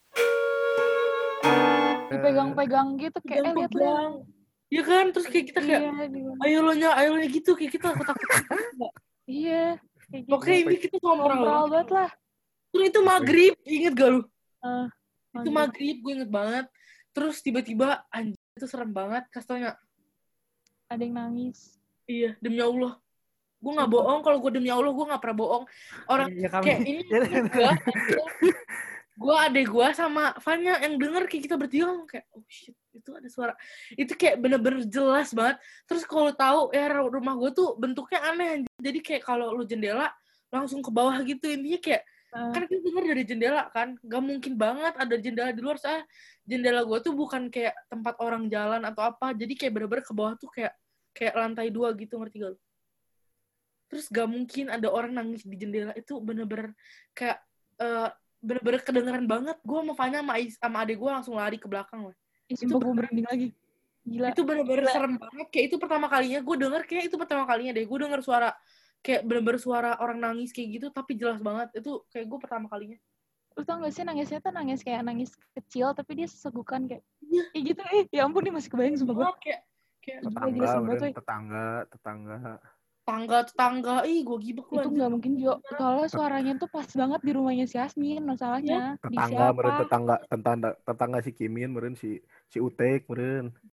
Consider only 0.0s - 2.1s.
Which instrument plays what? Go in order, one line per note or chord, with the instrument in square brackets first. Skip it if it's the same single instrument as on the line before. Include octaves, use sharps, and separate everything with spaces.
[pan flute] A#4 [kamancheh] C#5
[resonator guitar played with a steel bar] A4
[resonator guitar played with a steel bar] C#3 D#4 G#5 [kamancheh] B3 A5 [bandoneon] D4 C#6 [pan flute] A#4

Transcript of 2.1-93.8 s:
Dipegang-pegang gitu kayak eh lihat lihat. Iya kan? Terus kayak kita kayak Iya, ayo lo nya ayo lo nya gitu. Kayak kita takut takut iya. Kayak gitu. Pokoknya ini kita sompral Ngobrol banget lah. terus itu maghrib. Inget gak lu Itu maghrib gue inget banget. Terus tiba-tiba anjir itu serem banget kasih ada yang nangis. iya demi Allah. Gue nggak bohong kalau gue demi Allah gue nggak pernah bohong. Orang Ya, kami. kayak ini gue gue adek gue sama Fanya yang denger kayak kita bertiga kayak oh shit itu ada suara. Itu kayak bener-bener jelas banget. Terus kalau tahu ya rumah gue tuh bentuknya aneh anjir. jadi kayak kalau lu jendela langsung ke bawah gitu. Intinya kayak Eh, kan kita denger dari jendela kan. Gak mungkin banget ada jendela di luar. Saya jendela gue tuh bukan kayak tempat orang jalan atau apa. Jadi kayak bener-bener ke bawah tuh kayak kayak lantai dua gitu ngerti gak lu? terus gak mungkin ada orang nangis di jendela. Itu bener-bener kayak eh, bener-bener kedengeran banget. Gue sama Fanya sama, sama adek gue langsung lari ke belakang lah. Ih, sumpah gue merinding lagi. Gila. itu bener-bener serem banget. Kayak itu pertama kalinya gue denger kayak itu pertama kalinya deh. Gue denger suara kayak bener-bener suara orang nangis kayak gitu tapi jelas banget itu kayak gue pertama kalinya Lu tau gak sih nangisnya tuh nangis kayak nangis kecil tapi dia sesegukan kayak Iya. kayak gitu eh ya ampun nih masih kebayang sumpah gue. Banget, kayak kayak tetangga sumpah, meren, coy. tetangga tetangga tetangga tetangga ih gue gibek Itu nggak mungkin Jo. Soalnya suaranya tuh pas banget di rumahnya si Asmin masalahnya. Di tetangga meren tetangga tetangga tetangga si Kimin meren si si Utek meren